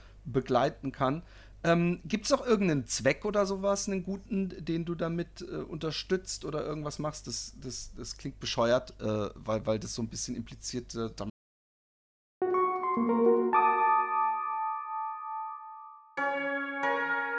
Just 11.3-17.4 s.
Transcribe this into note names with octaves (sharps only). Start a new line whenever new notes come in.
F#4
C#6
C6
A#3
A#4
F#4
A5 D6 D#6
C#4 C#5
A#4 C#5 G#5 C#6